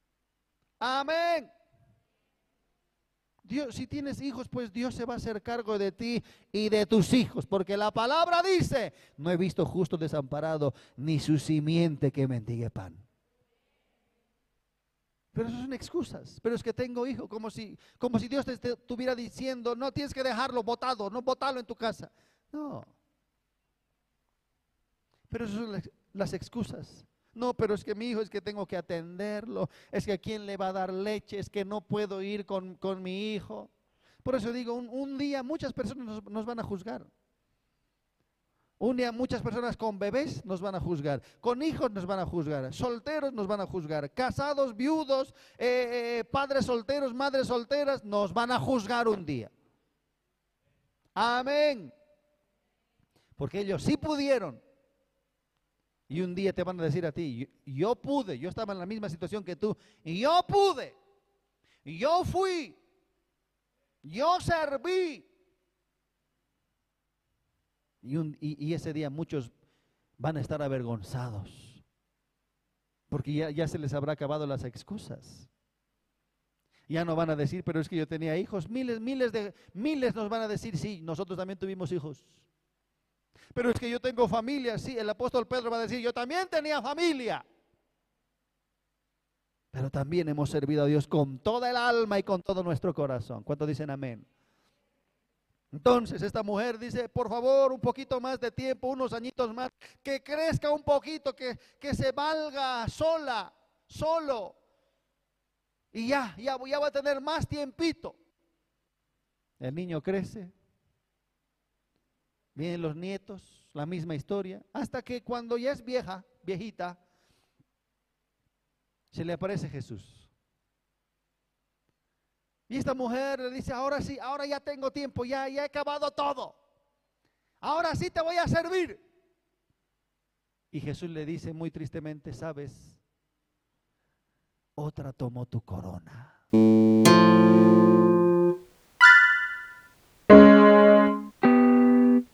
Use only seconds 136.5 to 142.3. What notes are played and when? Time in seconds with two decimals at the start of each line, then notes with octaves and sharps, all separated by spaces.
136.54 A2
137.05 F3
139.01 B5 F6 F#6 A6
140.30 G#3 C#4
141.43 B3 G4